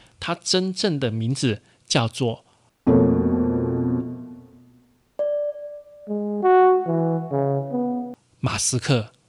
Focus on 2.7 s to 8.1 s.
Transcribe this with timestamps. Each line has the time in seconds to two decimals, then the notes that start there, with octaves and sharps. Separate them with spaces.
2.87 F2 B2 A3 A#3 C#5
5.19 D5
6.08 G#3
6.43 F#4
6.86 E3
7.31 C#3
7.72 B3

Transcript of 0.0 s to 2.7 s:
他真正的名字叫做